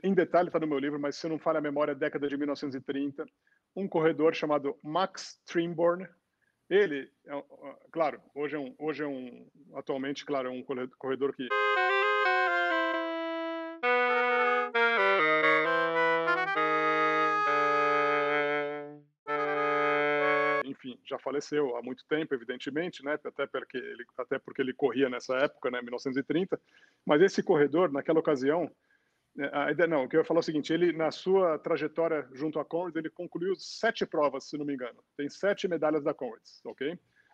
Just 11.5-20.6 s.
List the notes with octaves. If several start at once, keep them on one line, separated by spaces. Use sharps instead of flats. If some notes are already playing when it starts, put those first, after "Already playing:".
Already playing: G#4 C5
F#4
G4
G#4
F#4
F4
E4
E4
B3 B4
A4
A#4
B4
A#4
A4
G#4
A#3 A#4
G3 B4
D#3 D#5
D#3 C#5
E3 C5
B4
F4
F#4
G4
D#3 G#4
D3
D3 A4
G#4
G4
G#4
C#5